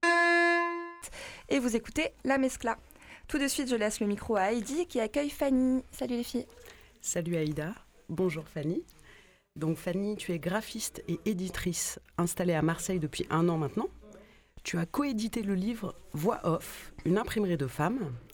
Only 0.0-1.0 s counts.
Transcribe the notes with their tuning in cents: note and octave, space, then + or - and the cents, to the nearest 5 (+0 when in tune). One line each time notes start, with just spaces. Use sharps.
F4 -30